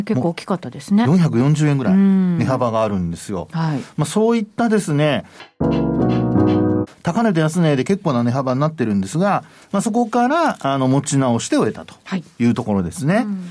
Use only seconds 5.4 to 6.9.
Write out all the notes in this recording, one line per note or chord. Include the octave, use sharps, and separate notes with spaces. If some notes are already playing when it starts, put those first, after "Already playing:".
C#2 C#3 E3 A#3 E4
B2 F#3 A#3 D#4 F#4
G#2 F#3 B3 D#4 F#4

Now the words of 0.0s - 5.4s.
結構大きかったですね。440円ぐらい値幅があるんですよ。はい。まあそういったですね、